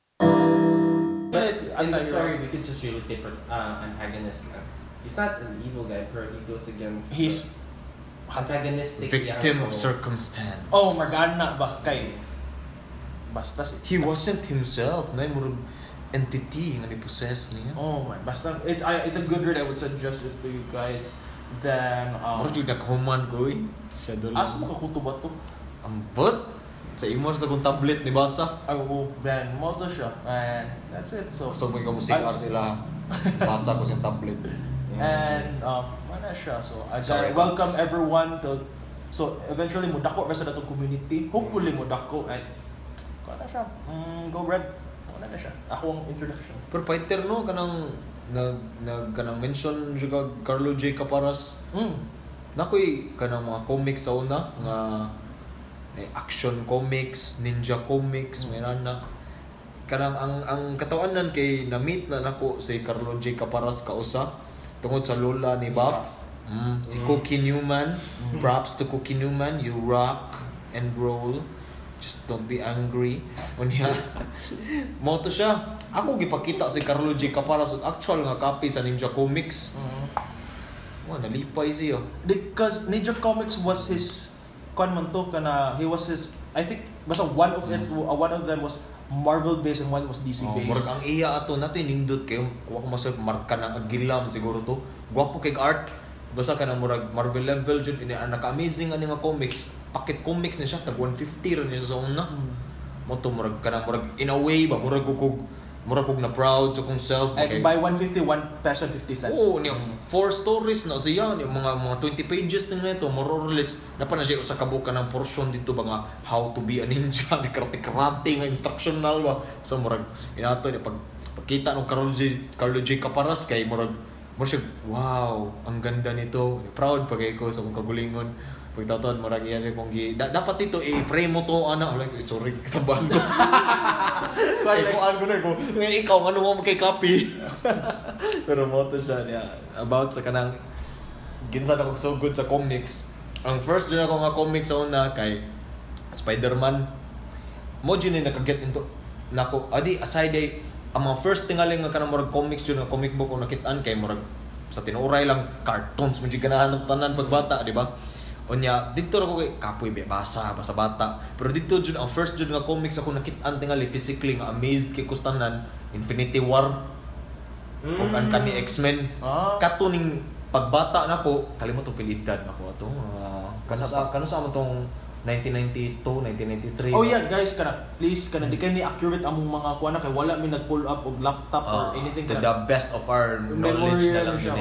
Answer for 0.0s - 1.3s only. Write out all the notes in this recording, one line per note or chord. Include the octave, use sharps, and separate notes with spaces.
G2 E3 A#3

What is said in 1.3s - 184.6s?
But that it's in the story, we could just really say pro- uh, antagonist lang. He's not an evil guy, pero he goes against He's the antagonistic Victim of circumstance. Oh, Morgana ba kay basta si He wasn't himself. Na murag entity nga ni possess niya. Oh man, basta it's I, it's a good read. I would suggest it to you guys. Then um Murag jud nakahuman ko eh. Siya dolo. Asa makakuto ba to? Ambot. Sa imo sa kong tablet ni basa. Ay, oh, then mo to siya. And that's it. So, So mo ko musik sila. Basa ko sa tablet. And um, wala siya. So, I Sorry, welcome Pops. everyone to So, eventually mo dako sa datong community. Hopefully mo dako and wala siya. Mm, go red. Wala na siya. Ako ang introduction. Pero fighter no kanang nag nag kanang mention jud kag Carlo J Caparas. Mm. Nakoy kanang mga comics sa una nga eh, action comics, ninja comics, may na kanang ang ang katawanan kay na-meet na nako si Carlo J Caparas kausa tungod sa lola ni Buff. Mm, si Cookie Newman. Props to Cookie Newman. You rock and roll. Just don't be angry. Unya, mo to siya. Ako gipakita si Carlo J Caparas og actual nga copy sa Ninja Comics. Mm. Wow, nalipay siya. Because Ninja Comics was his kon man to kana he was his I think basta one of it uh, one of them was Marvel based and one was DC. Oh, based. murag ang iya ato nato nindot kay kuha ko masay marka ng agilam siguro to. Gwapo kay art. Basta ka na murag Marvel level jud ini ang naka-amazing ani nga comics. Packet comics ni siya tag 150 ra niya sa una. Mm. Mo to murag ka na murag in a way ba murag kog murag kog na proud sa kong self And by 150, 1 peso and 50 cents. Oo, niya, four stories na siya, niya, mga mga 20 pages na ito, more or less, napa na siya usa ka buka ng portion dito ba nga, how to be a ninja, ni karate-karate nga instructional ba. So, murag, inato, niya, pag, pagkita ng Carlo J, Carlo J. Caparas, kay murag, murag siya, wow, ang ganda nito. Proud pa kay ko sa kong kagulingon. Pagtataon, murag iyan kong gi... Da, dapat ito, i-frame mo to, ano, like, sorry, kasabahan ko. Ay, kuhaan ko na ko. Ngayon ikaw, ano mo kay copy? Pero mo to siya niya. About sa kanang ginsan ako so good sa comics. Ang first din ako nga comics sa una kay Spider-Man. Mo dyan na nakaget into nako adi aside ay ang mga first tingaling nga kanang murag comics yun comic book ko nakitaan kay murag sa tinuray lang cartoons mo dyan ganahan ng tanan pagbata di ba Onya, dito ra ko kay kapoy be basa basa bata. Pero dito jud ang first jud nga comics ako nakit-an tingali physically nga amazed kay kustanan Infinity War ug ang kani X-Men. Ah. Kato ning pagbata nako kalimot og pilidad nako ato. Uh, kana sa kana sa tong 1992, 1993. Oh yeah, guys, kana please kana di kayo ni accurate among mga kuha na kay wala mi nag-pull up og laptop or Ah, anything to kana. the best of our knowledge na lang yun